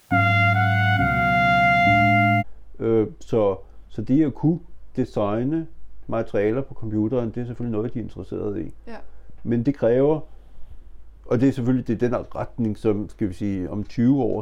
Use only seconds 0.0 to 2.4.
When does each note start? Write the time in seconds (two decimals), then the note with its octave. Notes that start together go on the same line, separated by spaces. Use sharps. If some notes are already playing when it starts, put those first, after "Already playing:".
0.11 G#2 F#3 C#4 F5
0.55 F#5
0.98 C#2 B2 F#3 C#4 F5
1.86 A2 G#3 D4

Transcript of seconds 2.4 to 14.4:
Øh, så, så det at kunne designe materialer på computeren, det er selvfølgelig noget, de er interesseret i. Ja. Men det kræver Og det er selvfølgelig det er den retning, som skal vi sige, om 20 år,